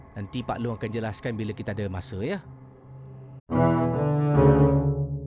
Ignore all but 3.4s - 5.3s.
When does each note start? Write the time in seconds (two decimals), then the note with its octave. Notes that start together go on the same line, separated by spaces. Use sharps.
3.52 E2 B2 E3
3.93 D3
4.33 D2 C#3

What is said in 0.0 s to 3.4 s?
Nanti Pak Long akan jelaskan bila kita ada masa ya.